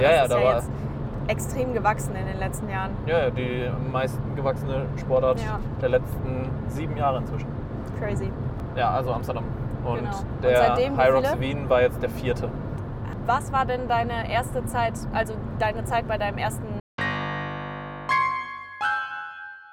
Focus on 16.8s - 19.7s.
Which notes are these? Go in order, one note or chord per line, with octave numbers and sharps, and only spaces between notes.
G1 A#6
C6 C#6 G#6 C7 C#7
G#5 E6 F#6 G6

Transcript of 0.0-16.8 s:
Ja, das ja, da ja war- extrem gewachsen in den letzten Jahren. Ja, die am meisten gewachsene Sportart Ja. der letzten sieben Jahre inzwischen. Crazy. Ja, also Amsterdam. Und Genau. Und der seitdem wie Hyrox viele? Wien war jetzt der vierte. Was war denn deine erste Zeit, also deine Zeit bei deinem ersten